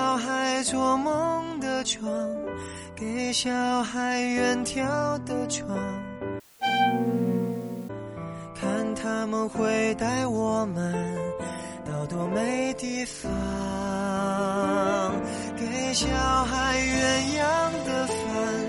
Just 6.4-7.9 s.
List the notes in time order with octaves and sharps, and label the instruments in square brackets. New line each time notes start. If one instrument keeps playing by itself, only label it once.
[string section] B2 F#3 A#3 G5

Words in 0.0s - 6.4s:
孩做梦的床，给小孩远眺的窗，